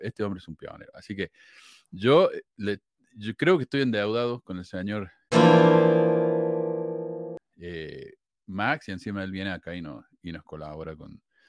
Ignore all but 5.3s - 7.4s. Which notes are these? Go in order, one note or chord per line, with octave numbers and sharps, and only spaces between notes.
E3 F3 A#3 D4 E4 F4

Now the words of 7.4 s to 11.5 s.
eh, Max y encima él viene acá y, no, y nos colabora con,